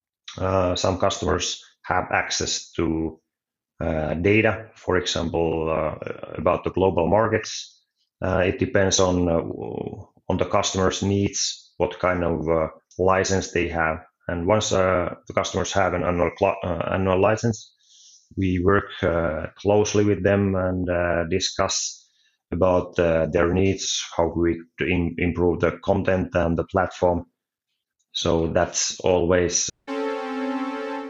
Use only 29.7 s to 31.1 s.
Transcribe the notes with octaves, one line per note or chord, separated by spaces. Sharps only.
C4 C#4 A4